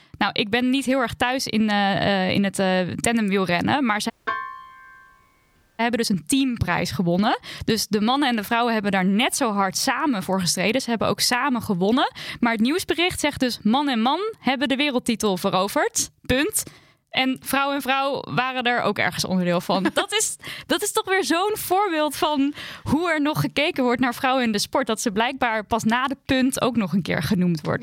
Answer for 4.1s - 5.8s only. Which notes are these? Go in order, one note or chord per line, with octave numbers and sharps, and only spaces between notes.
C6 C#6 G6 A6